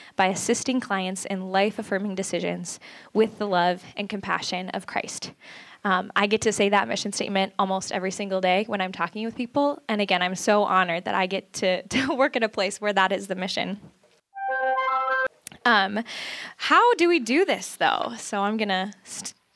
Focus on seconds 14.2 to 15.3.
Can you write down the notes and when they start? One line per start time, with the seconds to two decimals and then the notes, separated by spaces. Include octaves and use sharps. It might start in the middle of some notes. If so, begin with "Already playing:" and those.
14.35 G5
14.49 C5
14.62 G5
14.76 C6
14.88 E6
15.09 C5